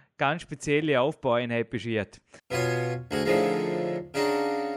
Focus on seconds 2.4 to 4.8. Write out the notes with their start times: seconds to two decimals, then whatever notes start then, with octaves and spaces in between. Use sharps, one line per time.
2.51 B2 B3 F4 C#5 G#5
3.11 D2 F#4 G#4
3.25 A2 D3 D#3 F3 G#3
4.14 C#3 D4 D#4 F#4